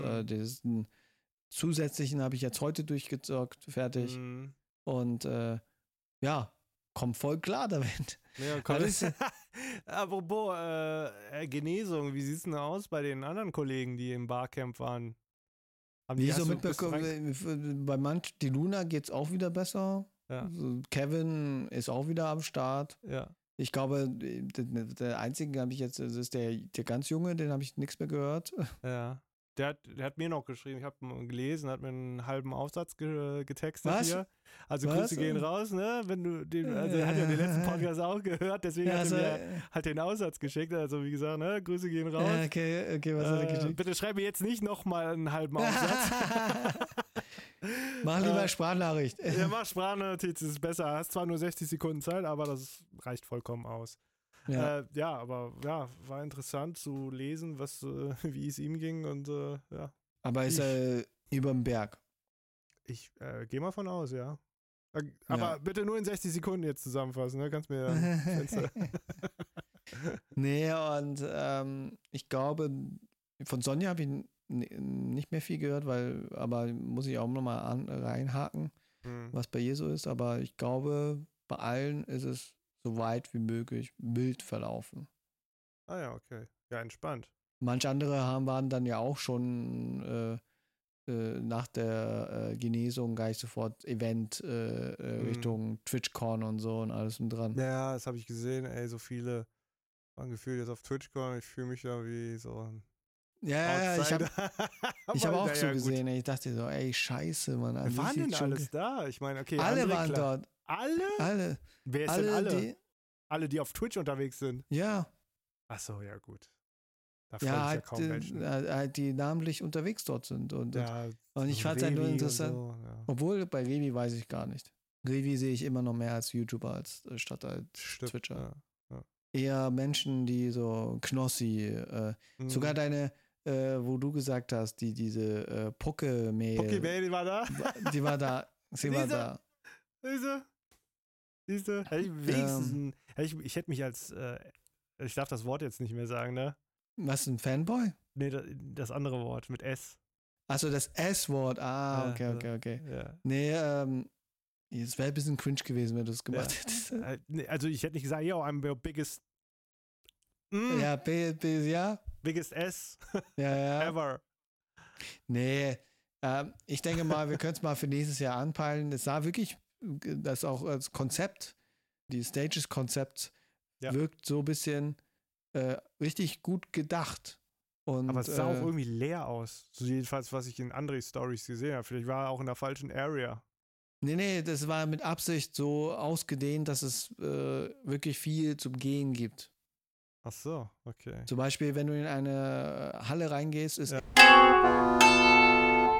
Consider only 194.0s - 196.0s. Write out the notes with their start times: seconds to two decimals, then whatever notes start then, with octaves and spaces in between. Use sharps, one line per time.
194.17 B3 C4 F#4 G#4
194.63 B2 B3 F4
195.01 A4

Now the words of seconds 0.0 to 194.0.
äh, diesen zusätzlichen habe ich jetzt heute durchgezockt, fertig. Mhm. Und äh, ja, komm voll klar damit. Ja, komm, Alles- Apropos äh, äh, Genesung, wie sieht es denn aus bei den anderen Kollegen, die im Barcamp waren? Haben Wie hast so mitbekommen, bei manch, die Luna geht es auch wieder besser. Ja. Also Kevin ist auch wieder am Start. Ja. Ich glaube, der, der einzige habe ich jetzt, das ist der, der ganz Junge, den habe ich nichts mehr gehört. Ja. Der hat, der hat mir noch geschrieben, ich habe gelesen, hat mir einen halben Aufsatz ge getextet Was? hier. Also Was? Grüße gehen raus, ne? Wenn du den, also er hat ja den letzten Podcast auch gehört, deswegen hat also, er mir halt den Aufsatz geschickt. Also wie gesagt, ne? Grüße gehen raus. ja, okay, okay, was hat er äh, geschickt? bitte schreib mir jetzt nicht nochmal einen halben Aufsatz. Mach lieber Äh, Sprachnachricht. ja, mach Sprachnotiz, ist besser. Hast zwar nur 60 Sekunden Zeit, aber das reicht vollkommen aus. Ja. Äh, ja aber ja, war interessant zu lesen, was, äh, wie es ihm ging und äh, ja. Aber ist er über dem Berg? Ich äh, gehe mal von aus, ja. Äh, Aber Ja. bitte nur in 60 Sekunden jetzt zusammenfassen, ne? Kannst mir nee, und ähm, ich glaube, von Sonja habe ich nicht mehr viel gehört, weil, aber muss ich auch nochmal reinhaken, Hm. was bei ihr so ist. Aber ich glaube, bei allen ist es so weit wie möglich mild verlaufen. Ah ja, okay. Ja, entspannt. Manche andere haben, waren dann ja auch schon äh, äh, nach der äh, Genesung gleich sofort Event äh, äh, Mhm. Richtung TwitchCon und so und alles und dran. Ja, das habe ich gesehen, ey, so viele waren gefühlt jetzt auf TwitchCon. Ich fühle mich da wie so ein Ja, ja, ja, ich habe ich hab auch so gut. gesehen, ey, ich dachte so, ey, scheiße, Mann. Wer waren denn alles da? Ich meine, okay, alle waren klar. dort. Alle? Alle. Wer ist alle, denn alle? die. alle, die auf Twitch unterwegs sind. Ja, Ach so, ja, gut. Da ja, ja halt, kaum äh, Menschen. halt, die namentlich unterwegs dort sind. Und, Ja, und ich so fand's halt nur interessant. So, ja. Obwohl, bei Revi weiß ich gar nicht. Revi sehe ich immer noch mehr als YouTuber als äh, statt als Stimmt, Twitcher. Ja. Eher Menschen, die so Knossi, äh, Mhm. sogar deine, äh, wo du gesagt hast, die diese äh, Pucke-Mail, Pokébell war da. die war da. Sie war Diese- Siehste? Siehste? Hätte ich wenigstens ein, hätte ich, ich hätte mich als, äh, ich darf das Wort jetzt nicht mehr sagen, ne? Was, ein Fanboy? Nee, das, das andere Wort mit S. Achso, das S-Wort. Ah, Ja, okay, okay, okay. Ja. Nee, ähm, es wäre ein bisschen cringe gewesen, wenn du es gemacht Ja. hättest. Äh, Also ich hätte nicht gesagt, yo, I'm your biggest Mm, Ja, B, B, ja. Biggest S Ja, ja. ever. Nee, ähm, ich denke mal, wir können es mal für nächstes Jahr anpeilen. Es sah wirklich, das auch als Konzept, die Stages-Konzept Ja. wirkt so ein bisschen äh, richtig gut gedacht. Und, Aber es sah äh, auch irgendwie leer aus. So jedenfalls, was ich in anderen Stories gesehen habe. Vielleicht war er auch in der falschen Area. Nee, nee, das war mit Absicht so ausgedehnt, dass es äh, wirklich viel zum Gehen gibt. Ach so, okay. Zum Beispiel, wenn du in eine Halle reingehst, ist Ja.